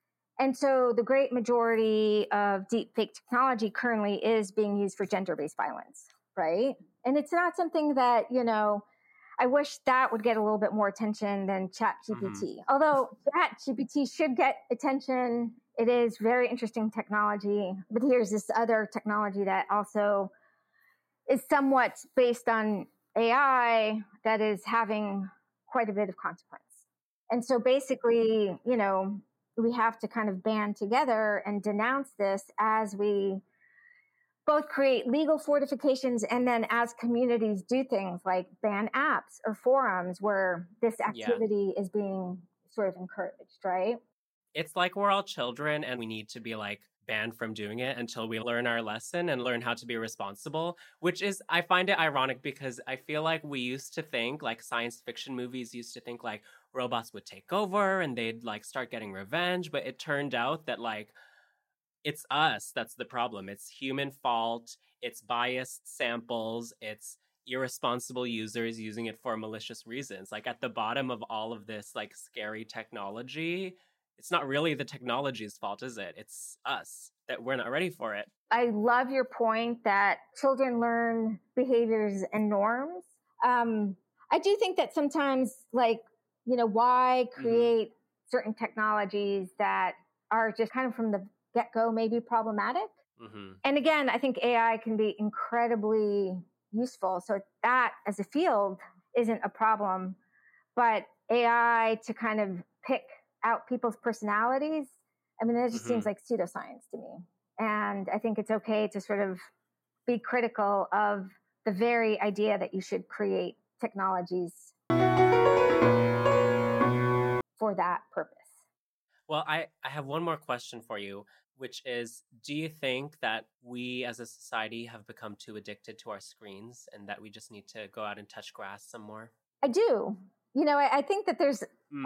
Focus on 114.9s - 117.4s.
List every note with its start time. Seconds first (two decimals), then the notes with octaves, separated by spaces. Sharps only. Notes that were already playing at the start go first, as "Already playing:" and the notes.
Already playing: B2 E4
115.00 F#4
115.17 F#4
115.32 A#4
115.45 C#5
115.57 B4
115.70 E4
115.82 A#2 B4
116.25 C#5
116.32 B4
116.81 B2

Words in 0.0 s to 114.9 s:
and so the great majority of deep fake technology currently is being used for gender based violence, right? And it's not something that, you know, I wish that would get a little bit more attention than Chat GPT. Mm-hmm. Although Chat GPT should get attention it is very interesting technology. But here's this other technology that also is somewhat based on AI that is having quite a bit of consequence. And so basically, you know, we have to kind of band together and denounce this as we both create legal fortifications and then as communities do things like ban apps or forums where this activity yeah. is being sort of encouraged, right? it's like we're all children and we need to be like banned from doing it until we learn our lesson and learn how to be responsible, which is, I find it ironic because I feel like we used to think, like science fiction movies used to think like robots would take over and they'd like start getting revenge. But it turned out that like, it's us that's the problem. It's human fault. It's biased samples. It's irresponsible users using it for malicious reasons. Like at the bottom of all of this like scary technology it's not really the technology's fault, is it? It's us that we're not ready for it. I love your point that children learn behaviors and norms. Um, I do think that sometimes, like, you know, why mm-hmm. create mm-hmm. certain technologies that are just kind of from the get go may be problematic? Mm-hmm. And again, I think AI can be incredibly useful. So that as a field isn't a problem. But AI to kind of pick out people's personalities, I mean, that just mm-hmm. seems like pseudoscience to me. And I think it's okay to sort of be critical of the very idea that you should create technologies